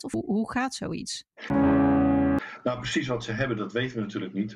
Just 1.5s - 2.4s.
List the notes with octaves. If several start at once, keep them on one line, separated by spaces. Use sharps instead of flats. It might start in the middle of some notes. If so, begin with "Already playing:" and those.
Already playing: E2 C#3 G#3 C#4
E2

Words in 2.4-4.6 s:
Nou, precies wat ze hebben, dat weten we natuurlijk niet.